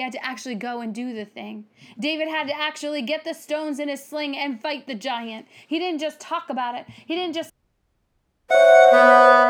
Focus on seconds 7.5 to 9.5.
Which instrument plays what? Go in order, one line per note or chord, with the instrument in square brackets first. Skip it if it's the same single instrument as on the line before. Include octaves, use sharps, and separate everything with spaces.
[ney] C5 [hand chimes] C#5 E5 [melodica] F#5
[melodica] B3 B4